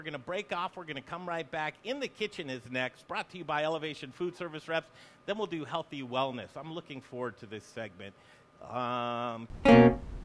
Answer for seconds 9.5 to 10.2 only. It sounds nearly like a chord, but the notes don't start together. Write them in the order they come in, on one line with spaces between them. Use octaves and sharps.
C#4 A#3 B2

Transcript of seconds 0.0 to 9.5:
going to break off. We're going to come right back. In the Kitchen is next, brought to you by Elevation Food Service Reps. Then we'll do Healthy Wellness. I'm looking forward to this segment. Um,